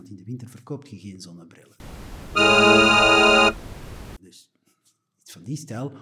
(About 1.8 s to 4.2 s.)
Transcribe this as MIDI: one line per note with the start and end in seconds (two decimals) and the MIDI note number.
2.36 3.48 45
2.36 3.48 56
2.36 3.48 87
2.36 3.48 89